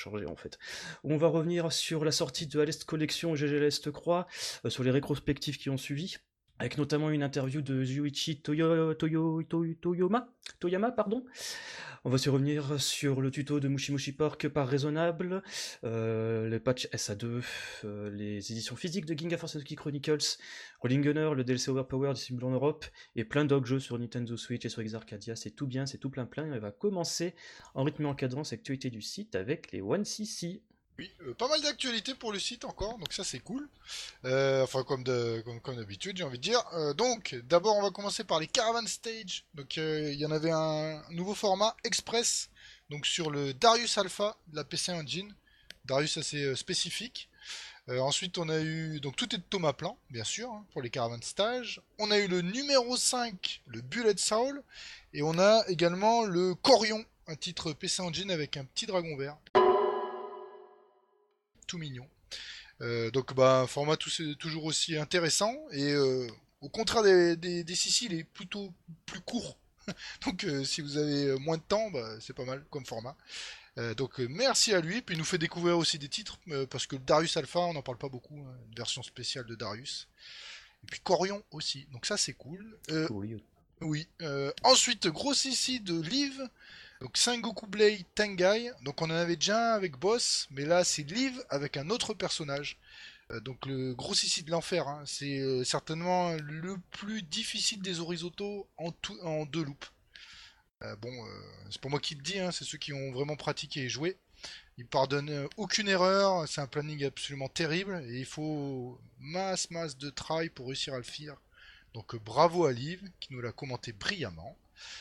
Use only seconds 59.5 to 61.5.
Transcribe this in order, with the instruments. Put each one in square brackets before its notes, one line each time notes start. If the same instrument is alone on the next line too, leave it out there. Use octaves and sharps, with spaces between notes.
[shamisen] G4 G#4 B5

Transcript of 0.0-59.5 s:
chargé en fait. On va revenir sur la sortie de Alest Collection GG L'Est Croix, euh, sur les rétrospectives qui ont suivi, avec notamment une interview de Yuichi Toyo, Toyo, Toyama, pardon. On va aussi revenir sur le tuto de Mushimushi Park par Raisonnable, euh, les patchs SA2, euh, les éditions physiques de Ginga Force Suzuki Chronicles, Rolling Gunner, le DLC Overpower distribué en Europe, et plein d'autres jeux sur Nintendo Switch et sur Exarcadia. C'est tout bien, c'est tout plein plein. Et on va commencer en rythme et en cadence actualité du site avec les 1cc. Oui, euh, pas mal d'actualités pour le site encore, donc ça c'est cool. Euh, enfin, comme de- comme comme d'habitude, j'ai envie de dire. Euh, donc, d'abord, on va commencer par les Caravan Stage. Donc, il y en avait un nouveau format express, donc sur le Darius Alpha de la PC Engine. Darius assez spécifique. Ensuite, on a eu donc tout est de Thomas Plan, bien sûr, hein, pour les Caravan Stage. On a eu le numéro 5, le Bullet Soul, et on a également le Corion, un titre PC Engine avec un petit dragon vert,